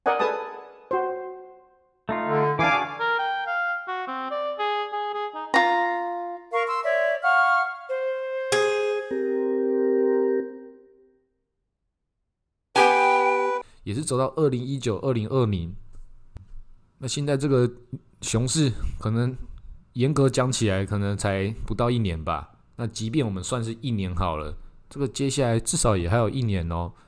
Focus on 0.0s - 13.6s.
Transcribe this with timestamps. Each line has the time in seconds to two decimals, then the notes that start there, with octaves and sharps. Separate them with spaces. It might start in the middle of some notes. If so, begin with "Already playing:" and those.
0.06 A#4 D5 D#5 F#5 G#5
0.19 G#4 A4 B4 G#5 A5 D#6
0.91 F#4 C5
2.09 A3 D#4 F4
2.27 D3
2.59 E3 D4 F5 G#5 D6
2.72 D4 F#4 G#4
3.00 A#4
3.19 G5
3.47 F5
3.88 F#4
4.08 C4
4.31 D5
4.59 G#4
4.92 G#4
5.14 G#4
5.35 D#4
5.54 F4 A#5
6.52 A#4 F5 C#6
6.67 C6 E6
6.83 C#5 D5 E5
7.22 F5 F#5 C#6 F6
7.89 C5
8.52 G#4
9.11 C4 G4 A#4
12.76 B3 G4 B4 G5 G#5